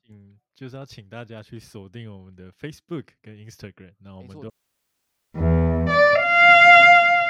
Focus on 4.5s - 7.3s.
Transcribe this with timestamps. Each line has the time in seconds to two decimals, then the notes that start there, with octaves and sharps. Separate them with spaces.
5.37 E2
5.90 D5
6.22 F5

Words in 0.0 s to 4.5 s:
嗯，就是要请大家去锁定我们的 Facebook 跟 Instagram，那我们都会。